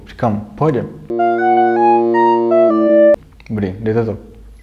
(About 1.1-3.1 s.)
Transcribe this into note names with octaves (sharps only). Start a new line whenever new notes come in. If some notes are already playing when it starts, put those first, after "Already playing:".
Already playing: A#2
F5
F#5
F#5
G#5
A#5
E5
A2 D5
A2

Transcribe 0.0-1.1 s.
Říkám, pojď,